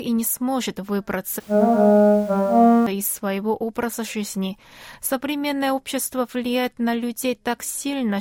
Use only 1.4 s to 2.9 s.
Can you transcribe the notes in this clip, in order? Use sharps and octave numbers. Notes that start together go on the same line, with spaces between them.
G#3
A#3
G#3
G3
A#3